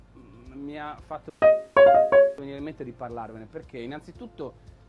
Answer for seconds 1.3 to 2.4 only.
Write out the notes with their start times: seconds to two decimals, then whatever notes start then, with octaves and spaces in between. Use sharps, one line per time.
1.42 D#5
1.77 C#5
1.86 F5
1.94 D#5
2.12 C#5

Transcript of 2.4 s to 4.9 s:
venire in mente di parlarvene perché innanzitutto